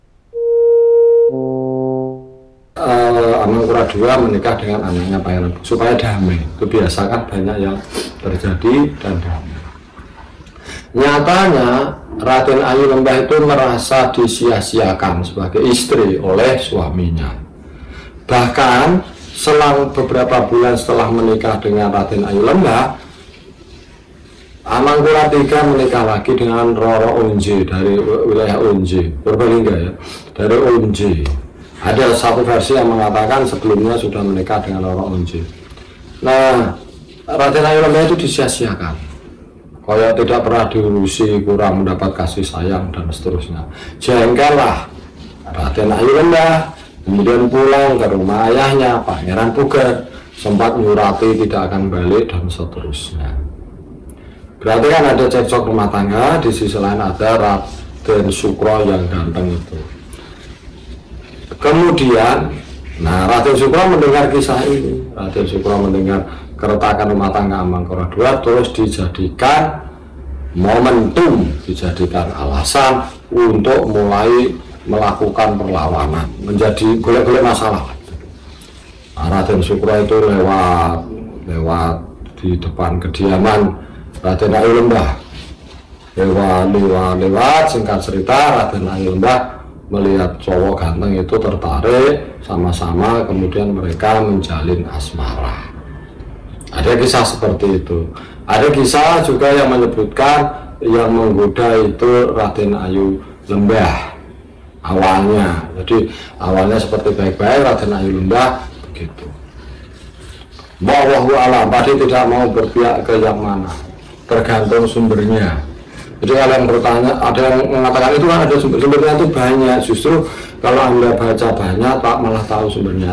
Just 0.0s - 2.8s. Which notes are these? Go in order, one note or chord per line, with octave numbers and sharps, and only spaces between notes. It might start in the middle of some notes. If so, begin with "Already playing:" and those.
A#4
C3